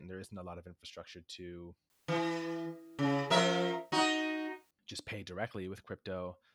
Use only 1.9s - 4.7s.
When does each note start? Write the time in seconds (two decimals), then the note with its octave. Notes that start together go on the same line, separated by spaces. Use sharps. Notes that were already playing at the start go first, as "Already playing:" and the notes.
2.08 E3
2.99 C#3
3.30 F3 A#4 E5
3.92 D#4 F#4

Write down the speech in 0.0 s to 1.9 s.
And there isn't a lot of infrastructure to